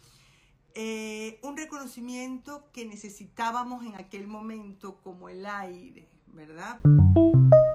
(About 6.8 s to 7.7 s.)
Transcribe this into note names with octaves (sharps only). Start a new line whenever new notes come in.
D3
F#2
E4
C3
D#5